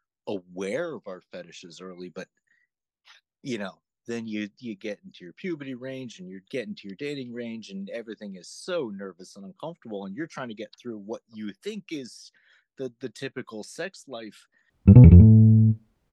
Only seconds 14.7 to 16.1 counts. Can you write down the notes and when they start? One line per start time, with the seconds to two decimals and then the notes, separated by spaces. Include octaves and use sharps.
14.87 G2
14.95 B2
15.03 E2
15.11 F2
15.19 A2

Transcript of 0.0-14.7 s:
aware of our fetishes early, but you know, then you you get into your puberty range and you're getting to your dating range and everything is so nervous and uncomfortable and you're trying to get through what you think is the the typical sex life